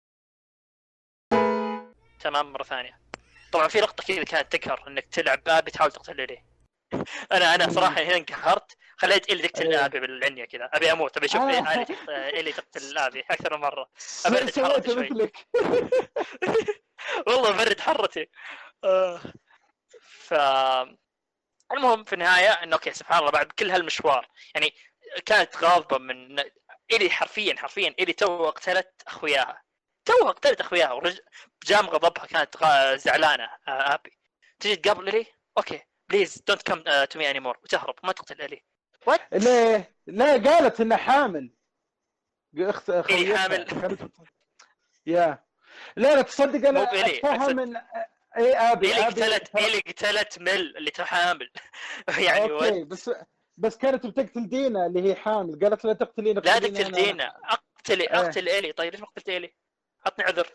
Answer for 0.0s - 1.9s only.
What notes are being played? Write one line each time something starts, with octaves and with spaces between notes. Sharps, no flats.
A3 G#4 A#4 B4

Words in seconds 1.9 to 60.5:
تمام مرة ثانية. طبعا في لقطة كذا كانت تقهر إنك تلعب آبي تحاول تقتل الي أنا أنا صراحة هنا انقهرت خليت الي تقتل إيه. آبي بالعنية كذا. أبي أموت أبي أشوف آه. الي تقتل آبي أكثر من مرة. أبرد سويت. مثلك. والله برد حرتي. آه. ف المهم في النهاية إنه okay سبحان الله بعد كل هالمشوار يعني كانت غاضبة من إلي حرفيا حرفيا إلي تو قتلت أخوياها. تو قتلت أخوياها ورج... جام غضبها كانت غا... زعلانة آه، آبي. تجي تقابل إلي؟ okay please don't come to me anymore وتهرب ما تقتل إلي. what ليه؟ لا قالت انها حامل. اخت إيه خويتها حامل. yeah. لا لا تصدق أنا أتفهم من اي أبي الي أبي. قتلت الي قتلت مل اللي تو حامل يعني okay بس بس كانت بتقتل دينا اللي هي حامل. قالت لا تقتلين لا تقتل. دينا. أقتل إيه. أقتل الي طيب ليش ما قتلت الي؟ عطني عذر.